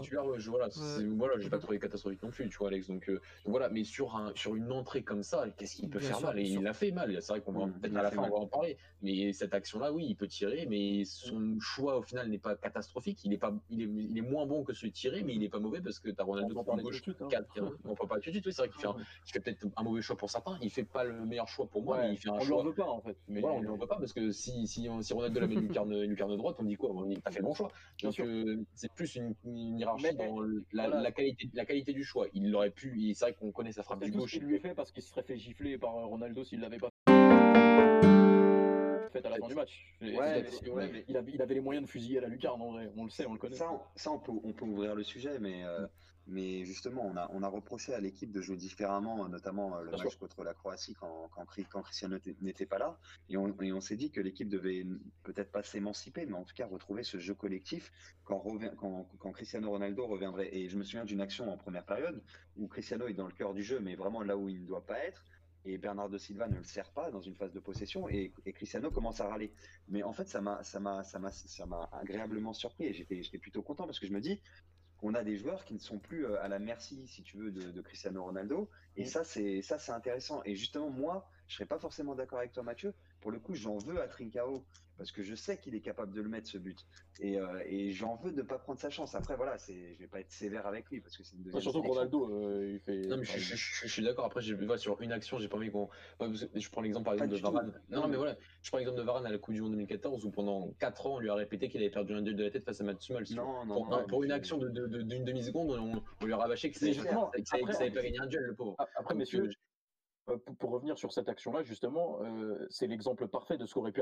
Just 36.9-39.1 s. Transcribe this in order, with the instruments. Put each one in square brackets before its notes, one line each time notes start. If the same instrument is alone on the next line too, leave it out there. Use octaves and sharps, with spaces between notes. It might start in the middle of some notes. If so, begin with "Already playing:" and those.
[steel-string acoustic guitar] G3 D4 G4 [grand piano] C4
[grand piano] A#3
A#3
A3
[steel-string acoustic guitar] G3 D4 G4